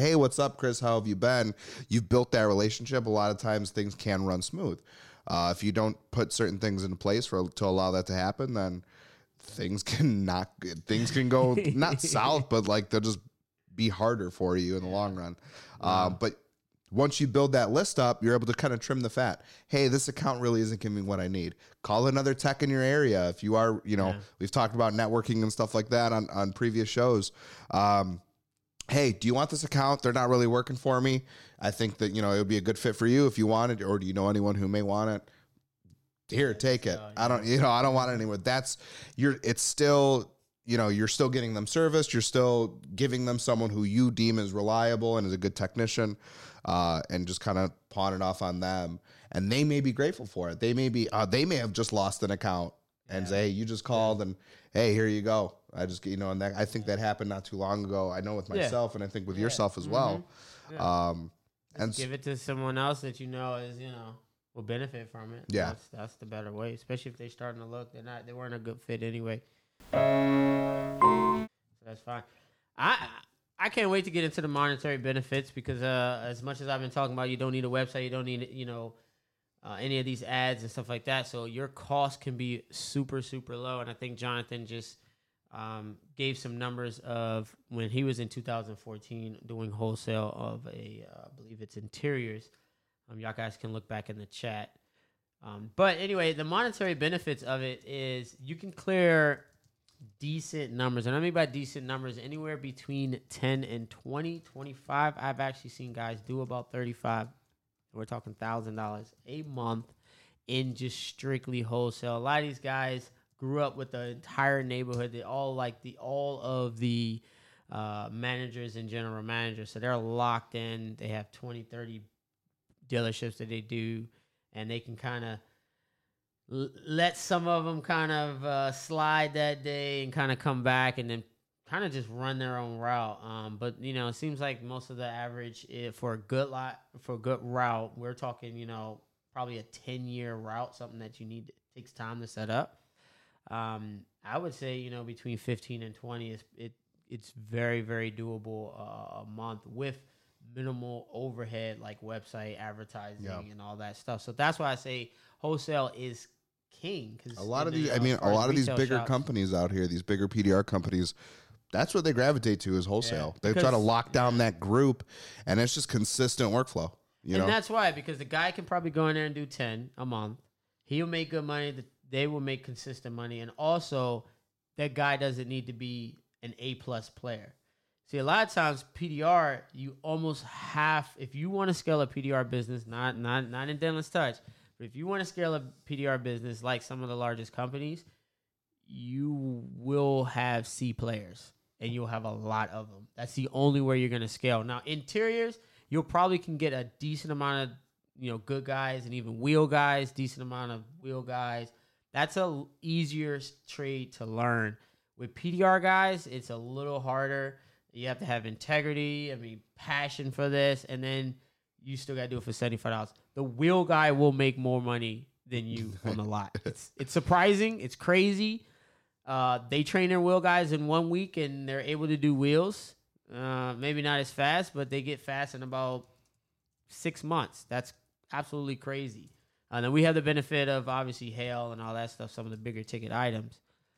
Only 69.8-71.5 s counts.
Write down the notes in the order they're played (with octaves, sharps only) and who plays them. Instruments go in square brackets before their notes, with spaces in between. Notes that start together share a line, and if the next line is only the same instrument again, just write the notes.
[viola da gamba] C#3 [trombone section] C#4 [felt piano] D#5 E5
[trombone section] C2 [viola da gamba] A3 [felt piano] F#4 A#5 [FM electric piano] C6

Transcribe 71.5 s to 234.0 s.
that's fine. I I can't wait to get into the monetary benefits because uh, as much as I've been talking about, you don't need a website, you don't need you know uh, any of these ads and stuff like that. So your cost can be super super low, and I think Jonathan just um, gave some numbers of when he was in 2014 doing wholesale of a uh, I believe it's interiors. Um, y'all guys can look back in the chat. Um, but anyway, the monetary benefits of it is you can clear decent numbers. And I mean by decent numbers, anywhere between 10 and 20, 25. I've actually seen guys do about 35. We're talking $1,000 a month in just strictly wholesale. A lot of these guys grew up with the entire neighborhood. They all like the all of the uh, managers and general managers. So they're locked in. They have 20, 30 dealerships that they do, and they can kind of l- let some of them kind of uh, slide that day and kind of come back and then kind of just run their own route. Um, but you know, it seems like most of the average eh, for a good lot for a good route, we're talking you know probably a ten year route, something that you need takes time to set up. Um, I would say you know between fifteen and twenty is it it's very very doable uh, a month with minimal overhead like website advertising Yeah. and all that stuff. So that's why I say wholesale is king. Cause a lot of these, I uh, mean, a lot of these bigger shops- companies out here, these bigger PDR companies. That's what they gravitate to is wholesale. Yeah. They try to lock down that group, and it's just consistent workflow. You and know, that's why because the guy can probably go in there and do 10 a month he'll make good money they will make consistent money and also that guy doesn't need to be an a plus player see a lot of times pdr you almost have if you want to scale a pdr business not not not in dentless touch but if you want to scale a pdr business like some of the largest companies you will have c players and you'll have a lot of them. That's the only way you're going to scale. Now interiors you'll probably can get a decent amount of you know good guys and even wheel guys decent amount of wheel guys. That's a easier trade to learn. With pdr guys it's a little harder. You have to have integrity i mean passion for this and then you still got to do it for $75 the wheel guy will make more money than you on the lot it's, it's surprising it's crazy uh, they train their wheel guys in one week and they're able to do wheels. Uh, maybe not as fast, but they get fast in about six months. That's absolutely crazy. And then we have the benefit of obviously hail and all that stuff, some of the bigger ticket items.